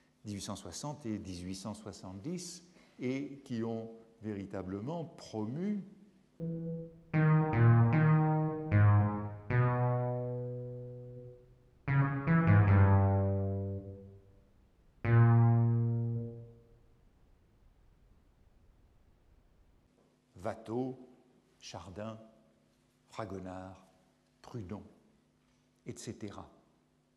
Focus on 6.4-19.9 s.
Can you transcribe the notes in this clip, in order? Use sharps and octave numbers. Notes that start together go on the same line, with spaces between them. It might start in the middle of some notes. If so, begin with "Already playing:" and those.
Already playing: E3
D#3
A#2
D#3
G#2
B2
C#3
E3
G#2
G2
A#2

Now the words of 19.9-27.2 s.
Watteau, Chardin, Fragonard, Prudhon, etc.